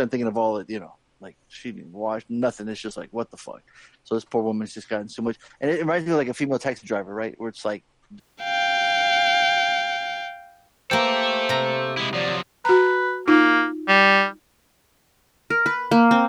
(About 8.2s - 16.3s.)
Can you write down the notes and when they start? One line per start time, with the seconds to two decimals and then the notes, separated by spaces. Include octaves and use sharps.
8.43 F5 G5
10.91 A#3 G4 A4 C5 E5
11.49 C3 A#5
11.97 G#3 E4
12.14 F3 F#3 D5
12.65 F#4 B4 A#5
13.28 A#3 D#4 F4
13.88 G3
15.50 A#4
15.66 B4
15.91 A#3
16.11 C4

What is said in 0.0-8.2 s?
I'm thinking of all the, you know, like she didn't wash nothing. It's just like, what the fuck? So this poor woman's just gotten so much, and it reminds me of like a female taxi driver, right? Where it's like,